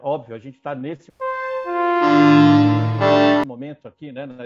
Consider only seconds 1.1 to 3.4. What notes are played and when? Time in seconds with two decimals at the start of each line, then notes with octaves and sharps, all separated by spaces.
1.21 C5 A5
1.67 F4 F#4 A4
2.02 A2 D3 D#3
3.01 G3 A3 D4